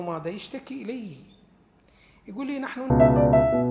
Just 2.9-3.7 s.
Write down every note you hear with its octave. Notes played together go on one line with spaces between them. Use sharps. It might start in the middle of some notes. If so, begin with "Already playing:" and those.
Already playing: C#2 B2
E5
D5
E5
B2